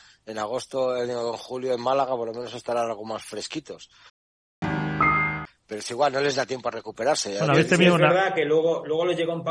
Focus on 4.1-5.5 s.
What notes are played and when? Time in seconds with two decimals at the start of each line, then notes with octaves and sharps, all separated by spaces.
4.62 G#1 D#2
5.00 D#6 C7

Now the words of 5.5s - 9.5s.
pero es igual, no les da tiempo a recuperarse. Bueno, es, verdad que luego, luego les llega